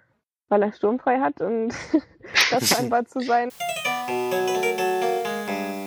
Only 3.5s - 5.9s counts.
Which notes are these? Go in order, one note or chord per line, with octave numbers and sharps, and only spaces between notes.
F5
E5
D#5
B3 D5
B2
F#3 C#5
B4
A3
A#4
F#3 A4
A#3
G#3
G2